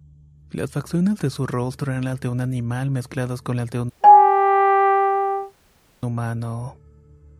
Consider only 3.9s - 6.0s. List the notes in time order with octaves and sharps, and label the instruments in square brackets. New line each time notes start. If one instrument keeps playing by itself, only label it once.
[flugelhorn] G4 [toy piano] D#5 G#5